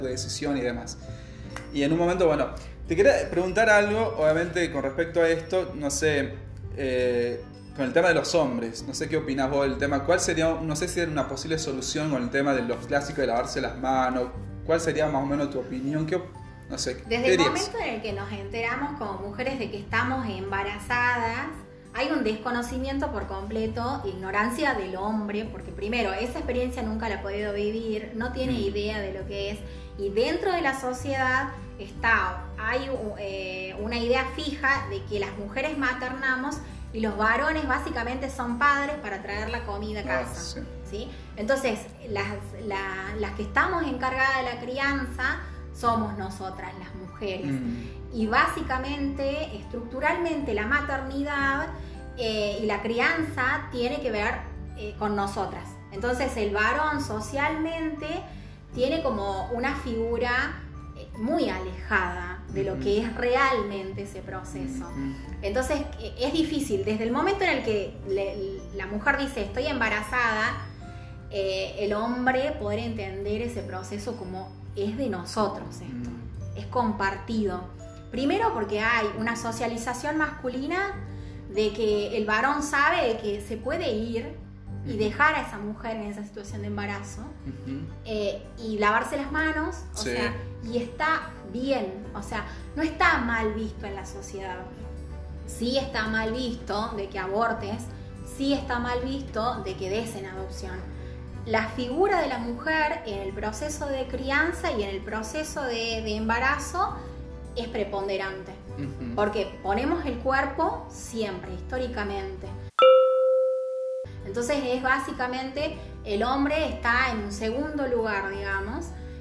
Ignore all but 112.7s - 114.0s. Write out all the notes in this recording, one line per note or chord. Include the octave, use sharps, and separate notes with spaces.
C5 E6